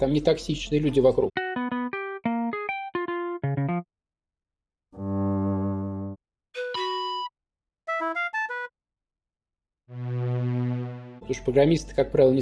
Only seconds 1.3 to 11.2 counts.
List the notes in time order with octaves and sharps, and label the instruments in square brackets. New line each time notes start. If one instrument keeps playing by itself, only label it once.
[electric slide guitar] F#4
B3
B3
G4
A#3
G#4
G5
F4
F4
C#3
C#3
F3
[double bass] G2
[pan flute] B4
[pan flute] F#4 [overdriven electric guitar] B5
[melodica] E5
E4
F5
A5
B4
[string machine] B2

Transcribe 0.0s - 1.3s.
там не токсичные люди вокруг,